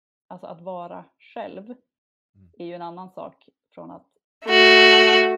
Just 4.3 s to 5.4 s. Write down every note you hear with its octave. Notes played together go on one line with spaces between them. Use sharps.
A3 F#4